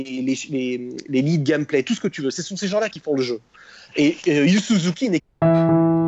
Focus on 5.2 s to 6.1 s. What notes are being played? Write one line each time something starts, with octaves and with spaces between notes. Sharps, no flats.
E3 E5
E3